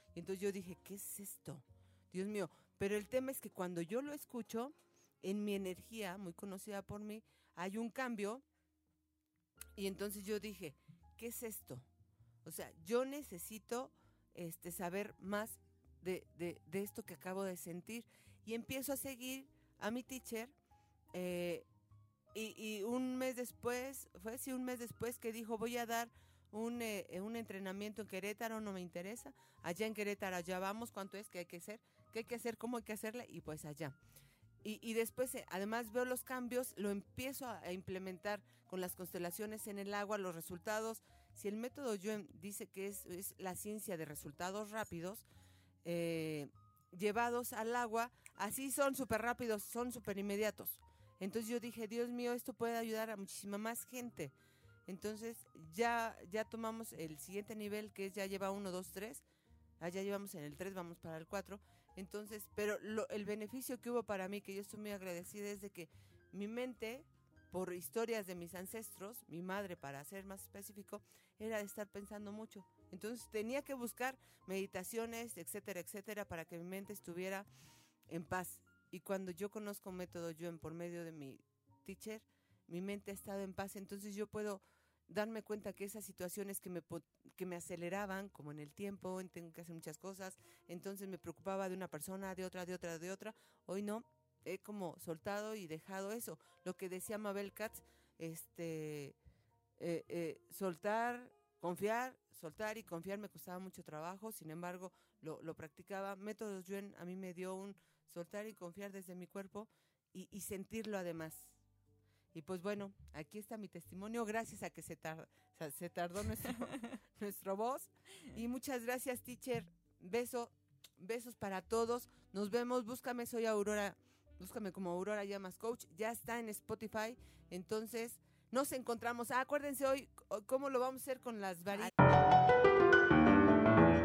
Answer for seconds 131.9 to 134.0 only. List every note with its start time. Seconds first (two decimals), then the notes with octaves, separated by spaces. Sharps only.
131.99 F1
132.13 F#5
132.31 F#5
132.49 B4
132.64 G4
132.80 F4
132.93 F#6
133.11 D#2
133.27 G2
133.48 A3
133.66 A2
133.77 E2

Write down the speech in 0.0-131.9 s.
Y entonces yo dije, ¿qué es esto? Dios mío. Pero el tema es que cuando yo lo escucho, en mi energía, muy conocida por mí, hay un cambio. Y entonces yo dije, ¿qué es esto? O sea, yo necesito este, saber más de, de, de esto que acabo de sentir. Y empiezo a seguir a mi teacher. Eh, y, y, un mes después, fue así un mes después que dijo, voy a dar un, eh, un entrenamiento en Querétaro, no me interesa. Allá en Querétaro, allá vamos, cuánto es, qué hay que hacer, qué hay que hacer, cómo hay que hacerle, y pues allá. Y, y, después, eh, además, veo los cambios, lo empiezo a, a, implementar con las constelaciones en el agua, los resultados. Si el método Yuen dice que es, es la ciencia de resultados rápidos, eh, llevados al agua, así son súper rápidos, son súper inmediatos. Entonces yo dije, Dios mío, esto puede ayudar a muchísima más gente. Entonces ya, ya tomamos el siguiente nivel, que es ya lleva 1, 2, 3. Allá llevamos en el 3, vamos para el 4. Entonces, pero lo, el beneficio que hubo para mí, que yo estoy muy agradecida, es de que mi mente, por historias de mis ancestros, mi madre, para ser más específico, era de estar pensando mucho. Entonces tenía que buscar meditaciones, etcétera, etcétera, para que mi mente estuviera en paz. Y cuando yo conozco método Yuen por medio de mi teacher, mi mente ha estado en paz. Entonces yo puedo darme cuenta que esas situaciones que me, que me aceleraban, como en el tiempo, en tengo que hacer muchas cosas, entonces me preocupaba de una persona, de otra, de otra, de otra, hoy no, he como soltado y dejado eso. Lo que decía Mabel Katz, este, eh, eh, soltar, confiar, soltar y confiar me costaba mucho trabajo, sin embargo, lo, lo practicaba. Métodos Yuen a mí me dio un soltar y confiar desde mi cuerpo y, y sentirlo además. Y pues bueno, aquí está mi testimonio, gracias a que se, tar se tardó nuestro, nuestro voz. Y muchas gracias, teacher. Beso, besos para todos. Nos vemos, búscame, soy Aurora, búscame como Aurora Llamas Coach. Ya está en Spotify, entonces nos encontramos. Ah, acuérdense hoy cómo lo vamos a hacer con las varillas.